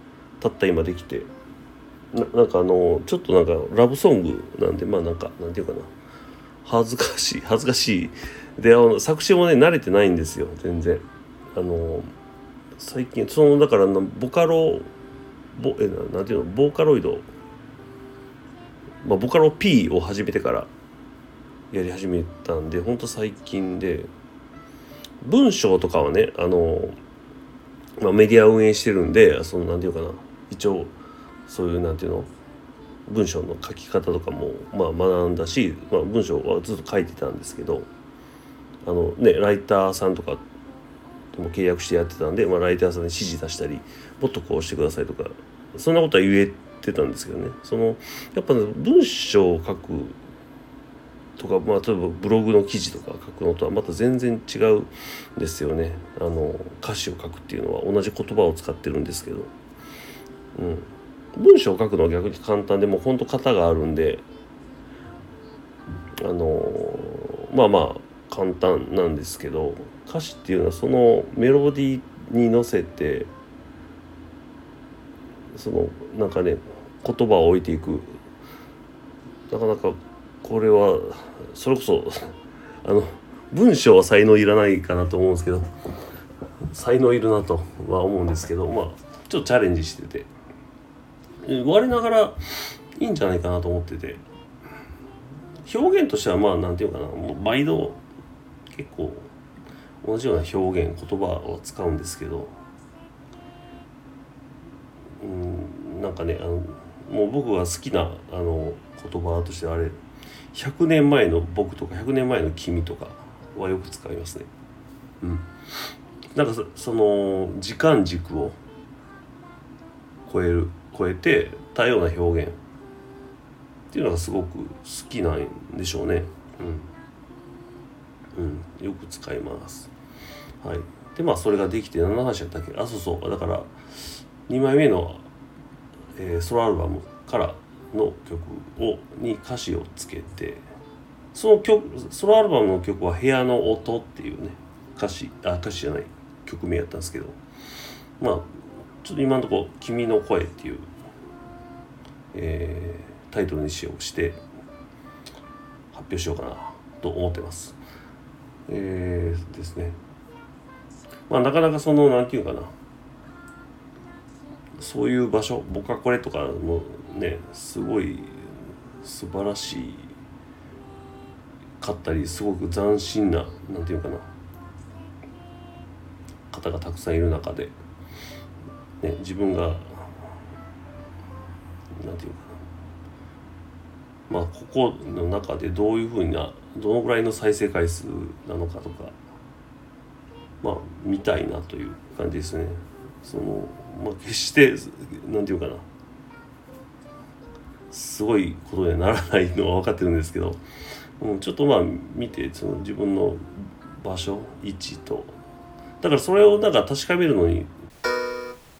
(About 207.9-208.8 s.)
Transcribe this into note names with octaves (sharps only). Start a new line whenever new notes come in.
B3 D#4 F#4 A#4